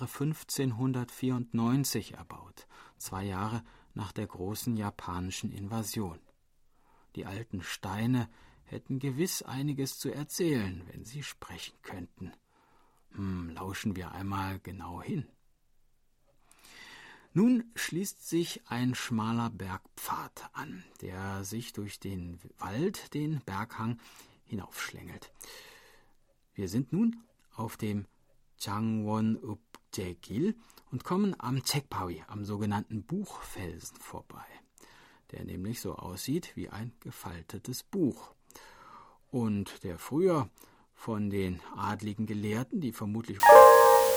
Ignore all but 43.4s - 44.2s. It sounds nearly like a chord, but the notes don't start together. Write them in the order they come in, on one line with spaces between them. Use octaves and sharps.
A#5 G#5 D5 A#4 C5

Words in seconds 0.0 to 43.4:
1594 erbaut, zwei Jahre nach der großen japanischen Invasion. Die alten Steine hätten gewiss einiges zu erzählen, wenn sie sprechen könnten. Hm, lauschen wir einmal genau hin. Nun schließt sich ein schmaler Bergpfad an, der sich durch den Wald den Berghang hinaufschlängelt. Wir sind nun auf dem Changwon Upjegil und kommen am Chekpawi, am sogenannten Buchfelsen vorbei, der nämlich so aussieht wie ein gefaltetes Buch und der früher von den adligen Gelehrten, die vermutlich